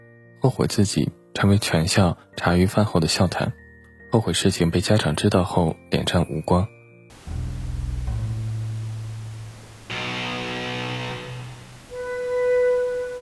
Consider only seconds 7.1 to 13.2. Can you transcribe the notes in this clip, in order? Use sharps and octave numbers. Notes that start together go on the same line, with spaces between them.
E1 B1
A2
B1 B2
B4